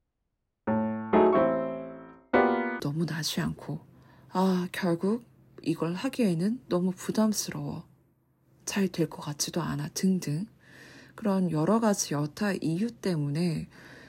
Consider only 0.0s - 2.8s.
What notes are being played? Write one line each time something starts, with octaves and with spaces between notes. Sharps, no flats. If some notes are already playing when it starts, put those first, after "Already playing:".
A2
F#3 A3 D#4 E4 G#4
A1 C4 E4 C#6
A#3 B3 F4 G4 D5